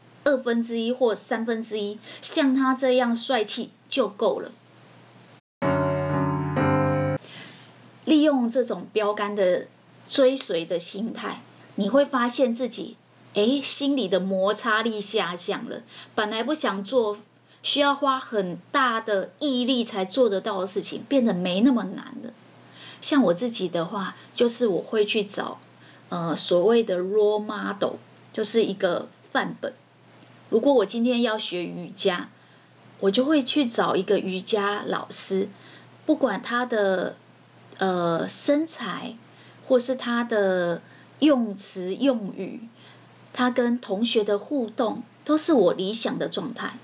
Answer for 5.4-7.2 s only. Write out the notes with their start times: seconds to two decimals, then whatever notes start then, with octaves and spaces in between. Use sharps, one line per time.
5.62 F#2 D3 C#4
6.09 F#2 D3
6.56 G2 D3 C4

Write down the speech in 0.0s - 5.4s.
二分之一或三分之一，像他这样帅气就够了。